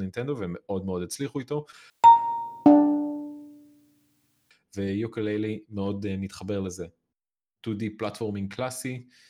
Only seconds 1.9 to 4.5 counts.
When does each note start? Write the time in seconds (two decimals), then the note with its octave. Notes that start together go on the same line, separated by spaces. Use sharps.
2.04 A#5
2.66 D4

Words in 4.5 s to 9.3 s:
ו Yooka-Laylee מאוד אה, מתחבר לזה. 2D platforming קלאסי